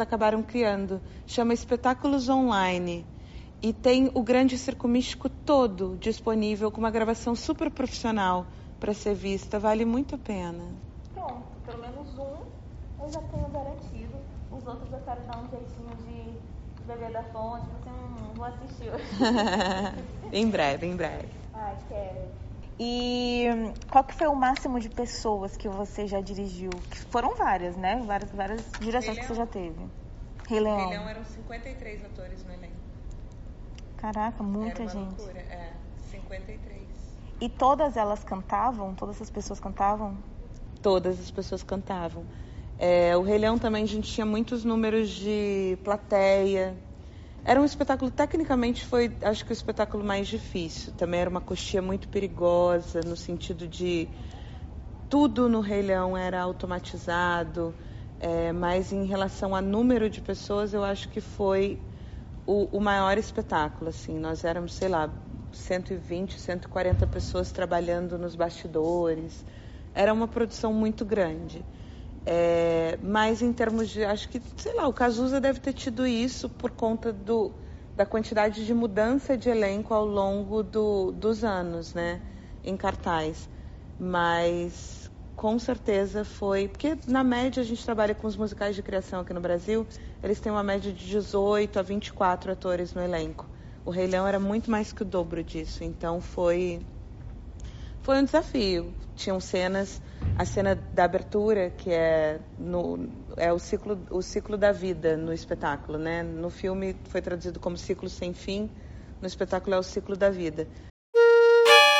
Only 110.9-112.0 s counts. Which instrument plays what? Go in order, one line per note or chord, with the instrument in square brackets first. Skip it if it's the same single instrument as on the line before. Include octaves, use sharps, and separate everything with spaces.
[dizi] A#4
[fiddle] D5 G#5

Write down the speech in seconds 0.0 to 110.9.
acabaram criando. Chama Espetáculos Online. E tem o Grande Circo Místico todo disponível, com uma gravação super profissional para ser vista. Vale muito a pena. Pronto, pelo menos um eu já tenho garantido. os outros eu quero dar um jeitinho de beber da fonte, você não vou assistir hoje. em breve, em breve. Ai, quero. E qual que foi o máximo de pessoas que você já dirigiu? Que foram várias, né? Várias, várias direções que você já teve. Rei Leão. Rei Leão eram 53 atores no elenco. Caraca, muita gente. Loucura. É, 53. E todas elas cantavam? Todas as pessoas cantavam? Todas as pessoas cantavam. É, o Rei Leão também a gente tinha muitos números de plateia. Era um espetáculo, tecnicamente foi, acho que o espetáculo mais difícil. Também era uma coxia muito perigosa, no sentido de tudo no Rei Leão era automatizado. É, mas em relação a número de pessoas, eu acho que foi o, o maior espetáculo. Assim, nós éramos, sei lá, 120, 140 pessoas trabalhando nos bastidores. Era uma produção muito grande. É, mas em termos de, acho que, sei lá, o Cazuza deve ter tido isso por conta do, da quantidade de mudança de elenco ao longo do, dos anos, né, em cartaz. Mas com certeza foi, porque na média a gente trabalha com os musicais de criação aqui no Brasil, eles têm uma média de 18 a 24 atores no elenco. O Rei Leão era muito mais que o dobro disso, então foi foi um desafio. Tinham cenas, a cena da abertura, que é, no, é o, ciclo, o ciclo da vida no espetáculo. Né? No filme foi traduzido como ciclo sem fim, no espetáculo é o ciclo da vida.